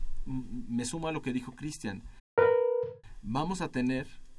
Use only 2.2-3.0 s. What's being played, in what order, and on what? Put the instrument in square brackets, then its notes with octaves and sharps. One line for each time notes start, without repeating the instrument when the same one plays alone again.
[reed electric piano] A#4 B4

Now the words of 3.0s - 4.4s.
Vamos a tener,